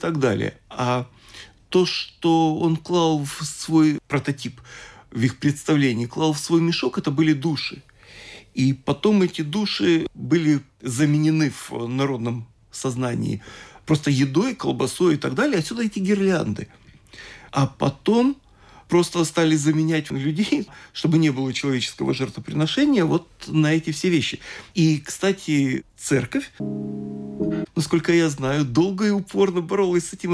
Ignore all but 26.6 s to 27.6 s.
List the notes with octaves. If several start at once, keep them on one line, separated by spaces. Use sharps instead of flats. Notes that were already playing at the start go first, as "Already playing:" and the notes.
Already playing: C#3 G#3 D#4 G4
E3 G#3 D#4 G#4